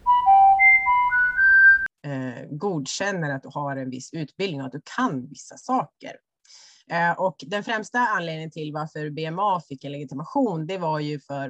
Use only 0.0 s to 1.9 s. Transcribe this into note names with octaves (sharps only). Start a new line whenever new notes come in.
B5
G5
C7
B5
F#6
G6